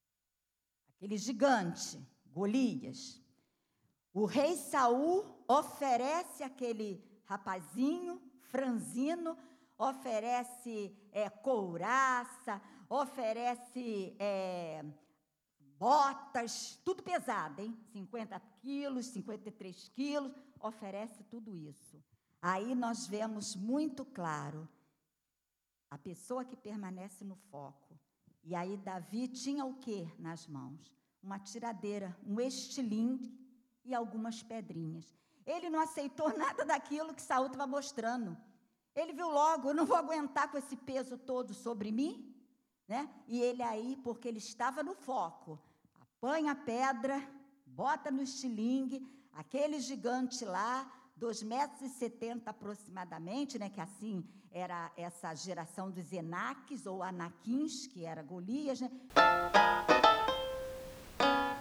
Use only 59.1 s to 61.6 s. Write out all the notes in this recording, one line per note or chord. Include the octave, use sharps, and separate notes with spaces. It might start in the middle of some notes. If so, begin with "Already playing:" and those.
F3 E5 F5 A5
F3 G#3 A#4 G#5 B5
B3 C4 F#4 D#5 A5
G#4 A4 E5 A5
C5
B3 C#4